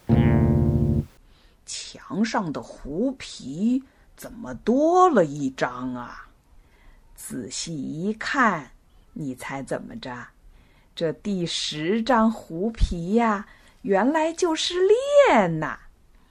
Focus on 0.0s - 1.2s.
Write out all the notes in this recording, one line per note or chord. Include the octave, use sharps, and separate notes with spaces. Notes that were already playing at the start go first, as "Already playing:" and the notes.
F1 D2 A#2